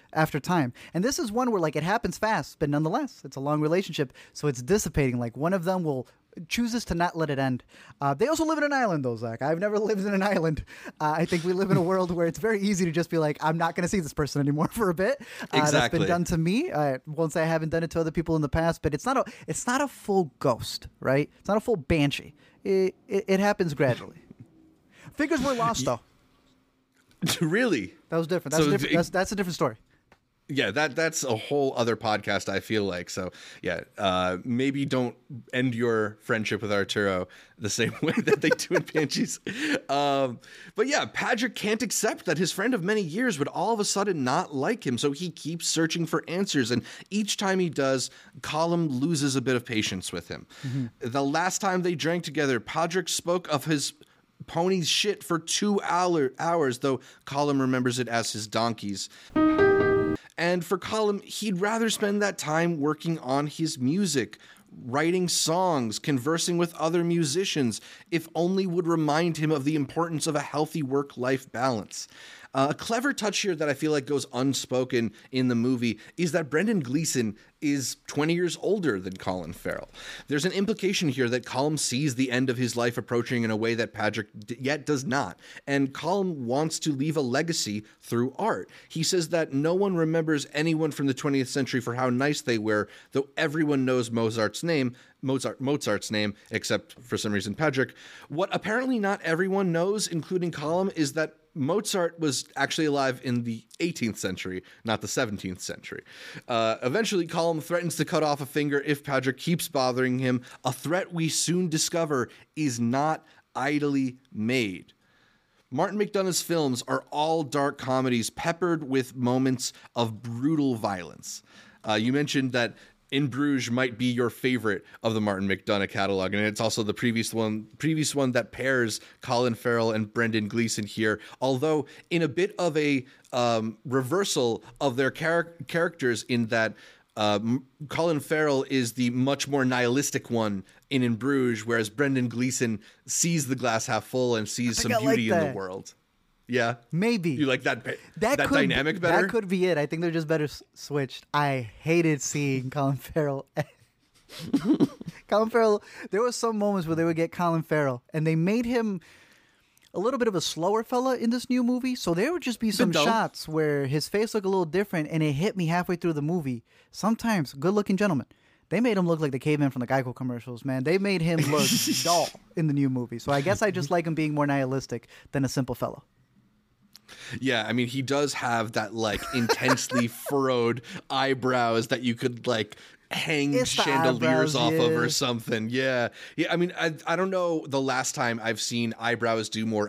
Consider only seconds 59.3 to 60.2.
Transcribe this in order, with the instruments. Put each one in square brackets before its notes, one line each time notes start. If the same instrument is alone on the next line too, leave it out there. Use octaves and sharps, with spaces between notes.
[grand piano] D#4
G4
G4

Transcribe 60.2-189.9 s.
And for Colm, he'd rather spend that time working on his music, writing songs, conversing with other musicians, if only would remind him of the importance of a healthy work life balance. Uh, a clever touch here that I feel like goes unspoken in the movie is that Brendan Gleeson is 20 years older than Colin Farrell. There's an implication here that Colm sees the end of his life approaching in a way that Patrick yet does not. And Colm wants to leave a legacy through art. He says that no one remembers anyone from the 20th century for how nice they were, though everyone knows Mozart's name, Mozart Mozart's name, except for some reason Patrick. What apparently not everyone knows, including Colm, is that Mozart was actually alive in the 18th century, not the 17th century. Uh, eventually, Colm threatens to cut off a finger if Patrick keeps bothering him, a threat we soon discover is not idly made. Martin McDonagh's films are all dark comedies peppered with moments of brutal violence. Uh, you mentioned that in Bruges might be your favorite of the Martin McDonagh catalog, and it's also the previous one, previous one that pairs Colin Farrell and Brendan Gleeson here. Although in a bit of a um, reversal of their char- characters, in that uh, Colin Farrell is the much more nihilistic one in In Bruges, whereas Brendan Gleeson sees the glass half full and sees some beauty like in the world. Yeah, maybe you like that. That, that dynamic be, better. That could be it. I think they're just better s- switched. I hated seeing Colin Farrell. Colin Farrell. There were some moments where they would get Colin Farrell, and they made him a little bit of a slower fella in this new movie. So there would just be some shots where his face looked a little different, and it hit me halfway through the movie. Sometimes, good-looking gentlemen. They made him look like the caveman from the Geico commercials, man. They made him look dull in the new movie. So I guess I just like him being more nihilistic than a simple fellow. Yeah, I mean, he does have that like intensely furrowed eyebrows that you could like hang it's chandeliers off yeah. of or something. Yeah. Yeah, I mean, I I don't know the last time I've seen eyebrows do more